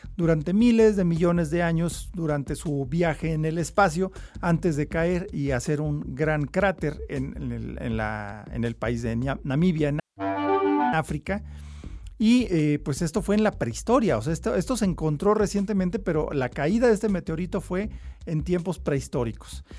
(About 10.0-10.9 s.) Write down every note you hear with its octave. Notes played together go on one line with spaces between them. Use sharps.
G2
D4
G4
D4
B3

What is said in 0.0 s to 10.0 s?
durante miles de millones de años durante su viaje en el espacio antes de caer y hacer un gran cráter en, en, el, la, en el, país de Namibia, en